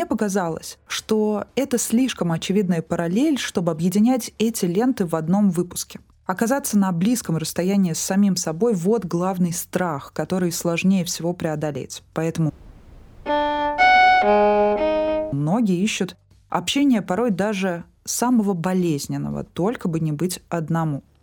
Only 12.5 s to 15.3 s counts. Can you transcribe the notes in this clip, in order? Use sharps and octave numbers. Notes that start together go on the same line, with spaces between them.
D4
F#5
G#3
D#4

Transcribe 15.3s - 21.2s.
многие ищут общение порой даже самого болезненного, только бы не быть одному.